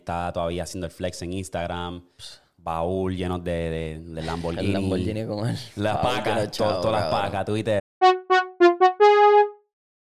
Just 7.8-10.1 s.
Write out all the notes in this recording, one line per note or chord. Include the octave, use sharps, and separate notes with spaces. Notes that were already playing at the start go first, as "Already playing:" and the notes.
F#4
F#4
F4
F#4
G#4